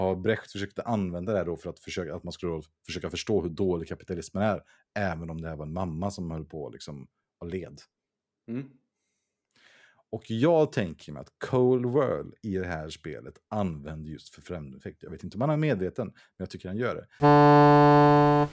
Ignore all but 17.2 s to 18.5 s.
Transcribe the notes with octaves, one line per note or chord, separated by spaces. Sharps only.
D3